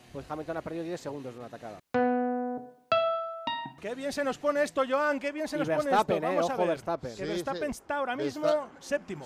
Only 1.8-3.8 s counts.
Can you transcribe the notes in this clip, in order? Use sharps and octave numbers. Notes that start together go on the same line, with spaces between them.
B3
E5
A#5